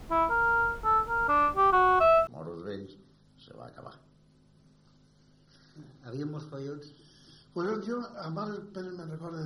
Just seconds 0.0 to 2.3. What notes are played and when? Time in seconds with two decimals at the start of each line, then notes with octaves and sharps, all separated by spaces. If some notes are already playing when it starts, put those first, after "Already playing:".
0.11 E4
0.30 A#4
0.84 A4
1.08 A#4
1.29 D4
1.57 G4
1.73 F#4
2.01 E5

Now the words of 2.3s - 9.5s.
moros vells se va acabar. Havia molts collons? Collons jo, a mare Pérez me recorda